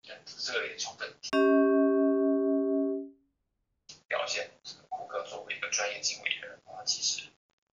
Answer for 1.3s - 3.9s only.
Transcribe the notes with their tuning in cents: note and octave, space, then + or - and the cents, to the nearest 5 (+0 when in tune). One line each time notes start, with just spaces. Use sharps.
C#4 +0 G4 +0 D#5 +45